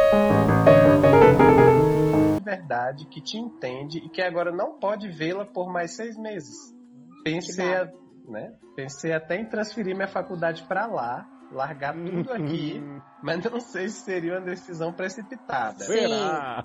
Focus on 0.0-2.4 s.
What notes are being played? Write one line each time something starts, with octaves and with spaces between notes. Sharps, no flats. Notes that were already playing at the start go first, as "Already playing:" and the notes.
Already playing: C#5 D#5
G#3
A1
A1
D3 C#5 D#5
G2
C#3 C#5 D#5
G#4 A#4
F1 A4 B4
C3 G#4 A#4
A4
C3 G#4 A#4
A4
D#3
D#3
G#2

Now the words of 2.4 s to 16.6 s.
verdade, que te entende e que agora não pode vê-la por mais seis meses. Pensei, a- né? Pensei até em transferir minha faculdade pra lá, largar tudo aqui, mas não sei se seria uma decisão precipitada. Será?